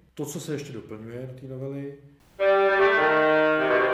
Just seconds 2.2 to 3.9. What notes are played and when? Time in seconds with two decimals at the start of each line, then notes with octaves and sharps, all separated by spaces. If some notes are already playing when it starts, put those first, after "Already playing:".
2.37 G3
2.68 G3
2.78 A3
2.97 D#3
3.58 C3
3.68 B2
3.78 C3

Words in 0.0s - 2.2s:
To, co se ještě doplňuje do té novely,